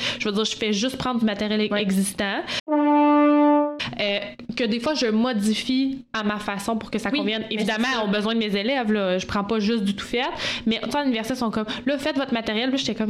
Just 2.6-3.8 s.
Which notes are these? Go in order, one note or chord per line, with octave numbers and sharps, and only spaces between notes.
D4